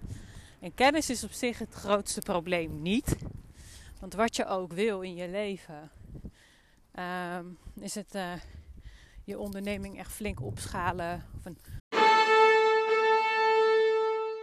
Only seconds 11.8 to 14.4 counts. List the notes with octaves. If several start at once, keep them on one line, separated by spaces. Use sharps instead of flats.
A4
A4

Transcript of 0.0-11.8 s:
En kennis is op zich het grootste probleem niet. Want wat je ook wil in je leven, Ehm, is het uh, je onderneming echt flink opschalen of een